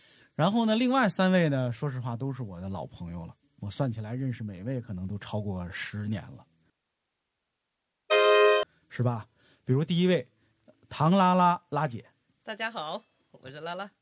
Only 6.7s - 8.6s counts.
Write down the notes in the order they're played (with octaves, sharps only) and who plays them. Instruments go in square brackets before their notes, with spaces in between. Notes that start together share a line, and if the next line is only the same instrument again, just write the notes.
[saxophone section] F4 C5 D#5 [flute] G#4